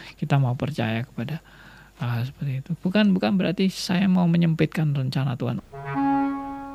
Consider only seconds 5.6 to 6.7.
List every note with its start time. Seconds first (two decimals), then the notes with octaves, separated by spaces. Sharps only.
5.73 C#3
5.84 C#3
5.95 C#4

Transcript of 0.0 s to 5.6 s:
kita mau percaya kepada hal seperti itu. Bukan bukan berarti saya mau menyempitkan rencana Tuhan.